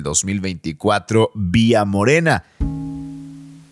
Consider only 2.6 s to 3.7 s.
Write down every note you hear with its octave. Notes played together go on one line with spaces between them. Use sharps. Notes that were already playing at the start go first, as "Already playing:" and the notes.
D#3 C#4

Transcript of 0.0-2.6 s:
2024 vía Morena.